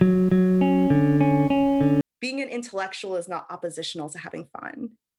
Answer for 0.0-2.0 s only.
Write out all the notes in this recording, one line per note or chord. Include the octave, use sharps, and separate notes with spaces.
F#3
F#3
C#4
D3
C#4
C#4
D3